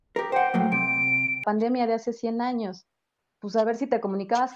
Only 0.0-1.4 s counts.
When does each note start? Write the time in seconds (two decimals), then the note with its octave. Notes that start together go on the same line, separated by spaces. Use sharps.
0.16 G4 A#4
0.32 C5 F#5 G5
0.54 A2 F#3 A#3
0.72 C3 D7